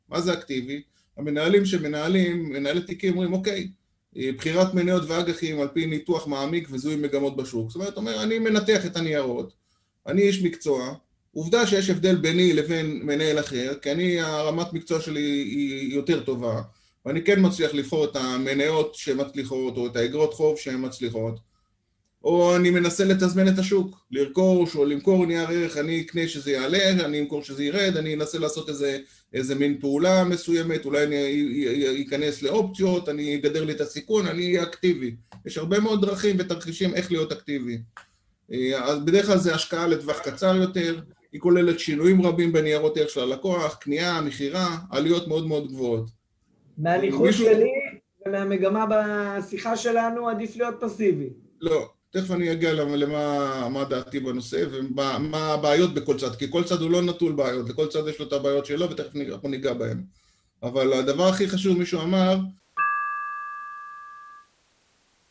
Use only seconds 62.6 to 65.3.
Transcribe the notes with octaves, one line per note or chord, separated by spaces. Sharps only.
D6 G6 G#6 E7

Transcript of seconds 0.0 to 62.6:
מה זה אקטיבי? המנהלים שמנהלים, מנהלי תיקים אומרים, אוקיי, בחירת מניות ואג"חים על פי ניתוח מעמיק וזיהוי מגמות בשוק. זאת אומרת, אומר, אני מנתח את הניירות, אני איש מקצוע, עובדה שיש הבדל ביני לבין מנהל אחר, כי אני, הרמת מקצוע שלי היא יותר טובה, ואני כן מצליח לבחור את המניות שמצליחות, או את האגרות חוב שהן מצליחות. או אני מנסה לתזמן את השוק, לרכוש או למכור נייר ערך, אני אקנה שזה יעלה, אני אמכור שזה ירד, אני אנסה לעשות איזה, איזה מין פעולה מסוימת, אולי אני אכנס לאופציות, אני אגדר לי את הסיכון, אני אהיה אקטיבי. יש הרבה מאוד דרכים ותרחישים איך להיות אקטיבי. אה, אז בדרך כלל זה השקעה לטווח קצר יותר, היא כוללת שינויים רבים בניירות ערך של הלקוח, קנייה, מכירה, עלויות מאוד מאוד גבוהות. מהניחוש מישהו... שלי ומהמגמה בשיחה שלנו עדיף להיות פסיבי. לא, תכף אני אגיע למה מה דעתי בנושא ומה הבעיות בכל צד, כי כל צד הוא לא נטול בעיות, לכל צד יש לו את הבעיות שלו ותכף אנחנו ניגע בהן. אבל הדבר הכי חשוב, מישהו אמר,